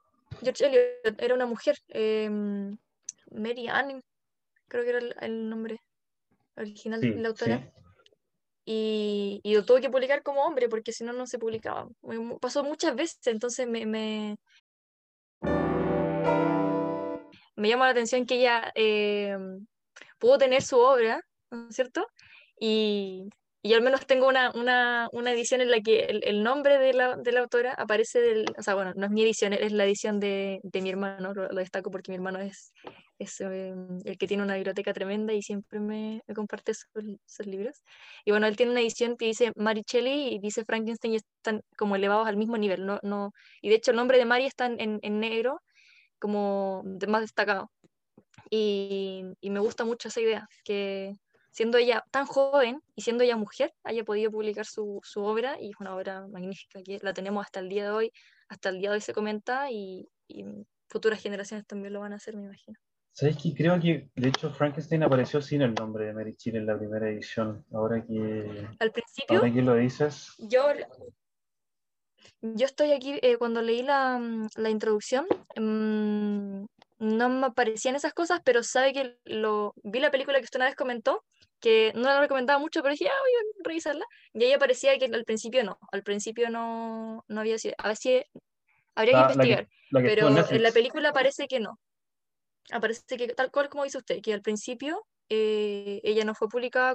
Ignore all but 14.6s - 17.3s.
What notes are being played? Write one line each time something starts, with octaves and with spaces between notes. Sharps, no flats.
D1 G2 E3 F#3 B3 F#4 D5
D4 E4 A#4 B4 E5 A#5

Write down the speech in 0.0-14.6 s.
George Eliot era una mujer, em, Mary Ann, creo que era el, nombre original de la autora. Y, y, lo tuvo que publicar como hombre porque si no, no se publicaba. Pasó muchas veces, entonces me, me,